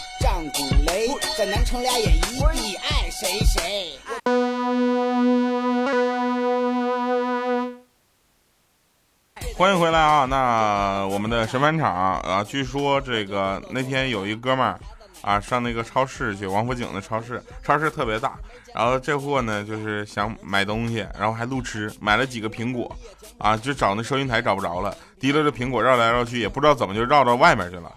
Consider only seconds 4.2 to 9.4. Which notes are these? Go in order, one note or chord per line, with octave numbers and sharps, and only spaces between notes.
B3
C#4
B3